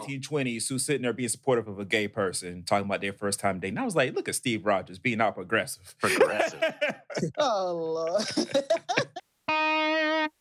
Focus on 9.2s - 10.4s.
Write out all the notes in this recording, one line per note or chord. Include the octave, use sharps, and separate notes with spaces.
D#4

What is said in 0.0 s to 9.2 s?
1920s who's sitting there being supportive of a gay person talking about their first time dating. I was like, look at Steve Rogers being all progressive. Progressive. Oh Lord.